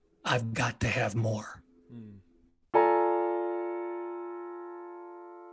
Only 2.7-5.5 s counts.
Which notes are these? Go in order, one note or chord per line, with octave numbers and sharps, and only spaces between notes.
F4 A4 D5 G#5 A#5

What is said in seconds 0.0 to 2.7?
I've got to have more. Mm.